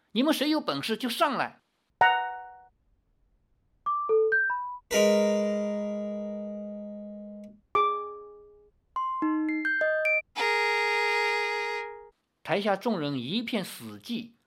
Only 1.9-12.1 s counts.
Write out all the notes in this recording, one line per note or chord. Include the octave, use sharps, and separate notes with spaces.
F#5 A#5
D6
A4
G6
B5
G#3 A#4 B4
G#4 D6
C6
D#4
C7
G6
D#5
D7
G#4 A#4